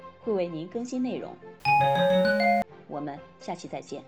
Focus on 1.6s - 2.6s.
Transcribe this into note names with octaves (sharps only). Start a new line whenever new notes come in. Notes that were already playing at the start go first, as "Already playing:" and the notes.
C#3 G#5
C#3 C#5
F3 C#5
F#3 C#5
G#3 F#6
F5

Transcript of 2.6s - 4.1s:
我们下期再见。